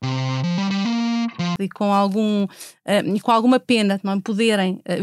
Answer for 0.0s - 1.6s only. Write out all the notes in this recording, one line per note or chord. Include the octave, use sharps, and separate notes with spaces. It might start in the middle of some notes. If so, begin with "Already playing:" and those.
C3
F3
G3
G3
A#3
F3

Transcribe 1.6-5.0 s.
e com, algum, uh, com alguma pena de não poderem uh,